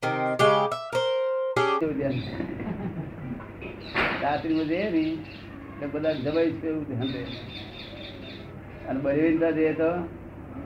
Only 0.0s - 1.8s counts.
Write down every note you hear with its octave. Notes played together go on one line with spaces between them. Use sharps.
C3 D#3 C4
C#3 G#3 G4
E5
A#4 C5
C#4 D4 G4 G#4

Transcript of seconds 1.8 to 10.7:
એવું ધ્યાન. રાત્રિમાં જઈએ ને, તો બધા જમાઈ છે એવું ધ્યાન અને બહેરીનતા જઈએ તો